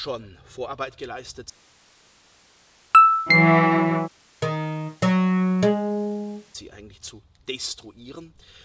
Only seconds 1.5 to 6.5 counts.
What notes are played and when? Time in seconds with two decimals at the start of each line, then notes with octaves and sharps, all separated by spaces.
2.95 E6
3.30 E3 F#3 C7
4.42 D#3
5.02 F#3
5.63 G#3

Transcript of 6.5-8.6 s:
sie eigentlich zu destruieren.